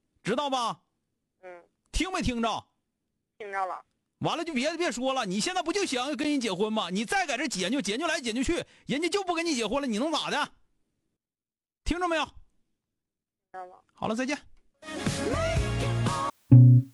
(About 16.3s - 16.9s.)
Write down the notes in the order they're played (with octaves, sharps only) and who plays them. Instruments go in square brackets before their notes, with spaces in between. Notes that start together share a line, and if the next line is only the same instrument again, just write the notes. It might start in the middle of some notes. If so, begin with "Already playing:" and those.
[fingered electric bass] B2 C#4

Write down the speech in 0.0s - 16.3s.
知道吧？嗯，听没听着？听着了。完了就别别说了，你现在不就想跟人结婚吗？你再在这解就解就来解就去，人家就不跟你结婚了，你能咋的？听着没有？听着了。好了，再见。